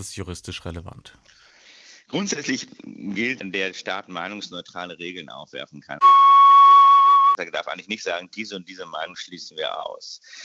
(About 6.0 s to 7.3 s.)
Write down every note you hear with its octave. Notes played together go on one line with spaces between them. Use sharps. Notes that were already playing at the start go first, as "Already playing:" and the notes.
C#6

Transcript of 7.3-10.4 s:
Er darf eigentlich nicht sagen, diese und diese Meinung schließen wir aus.